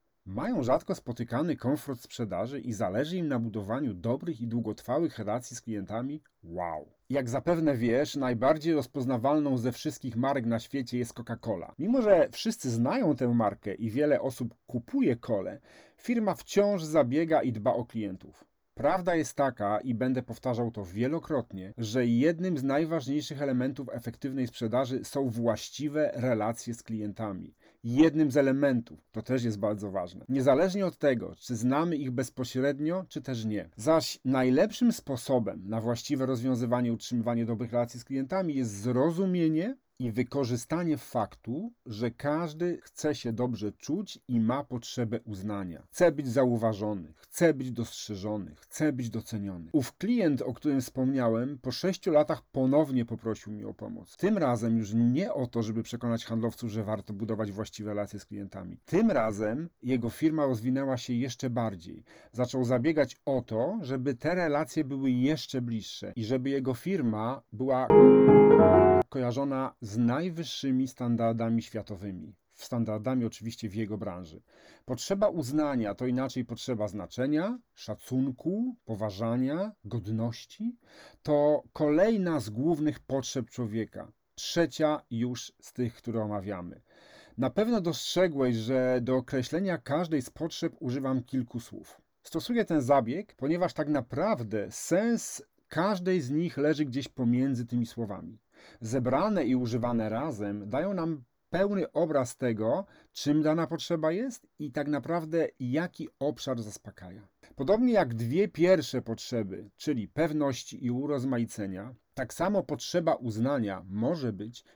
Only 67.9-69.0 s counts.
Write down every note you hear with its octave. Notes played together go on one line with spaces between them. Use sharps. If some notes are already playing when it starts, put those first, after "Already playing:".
Already playing: G#1 F3 G#4 A#4
C4
G#1 G#4
A#4
F#2
F#4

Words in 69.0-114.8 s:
kojarzona z najwyższymi standardami standardami światowymi, standardami oczywiście w jego branży. Potrzeba uznania to inaczej potrzeba znaczenia, szacunku, poważania, godności. To kolejna z głównych potrzeb człowieka. Trzecia już z tych, które omawiamy. Na pewno dostrzegłeś, że do określenia każdej z potrzeb używam kilku słów. Stosuję ten zabieg, ponieważ tak naprawdę sens każdej z nich leży gdzieś pomiędzy tymi słowami zebrane i używane razem dają nam pełny obraz tego, czym dana potrzeba jest i tak naprawdę jaki obszar zaspokaja. Podobnie jak dwie pierwsze potrzeby, czyli pewności i urozmaicenia, tak samo potrzeba uznania może być